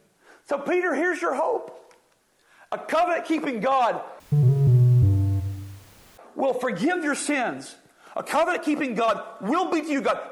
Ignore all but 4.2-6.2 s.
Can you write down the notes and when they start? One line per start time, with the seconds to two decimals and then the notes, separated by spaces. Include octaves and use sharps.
4.32 D3
4.43 B2
4.49 C#3
4.67 B2
5.02 G2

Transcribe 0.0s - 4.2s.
So, Peter, here's your hope. A covenant keeping God